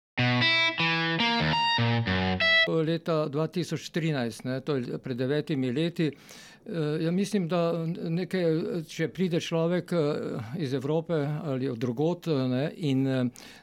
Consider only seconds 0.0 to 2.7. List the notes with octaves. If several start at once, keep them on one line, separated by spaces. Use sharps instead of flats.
B2
E4
E3
A#3
D#2
A#5
A#2
F#2
E5